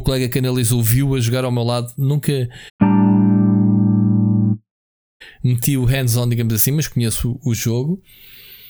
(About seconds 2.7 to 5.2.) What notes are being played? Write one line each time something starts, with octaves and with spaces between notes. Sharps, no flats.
A2 G3 D4 G4 A5 A#5